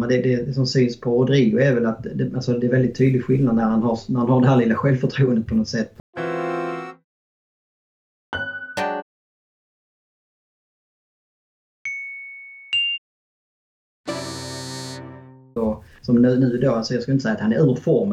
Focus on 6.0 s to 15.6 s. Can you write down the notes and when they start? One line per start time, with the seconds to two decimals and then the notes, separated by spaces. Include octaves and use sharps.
6.17 C#2 E3 F3 A#3 C4 F4 F#4 E6
8.33 F#6
8.77 F#3 G#3 D4 D5 G5
11.85 C#7
12.73 F7
14.08 F#2 C3 B3 E4 D5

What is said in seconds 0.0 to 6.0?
Men det, det, som syns på Rodrigo är väl att det, alltså det är väldigt tydlig skillnad när han, har, när han har det här lilla självförtroendet på något sätt.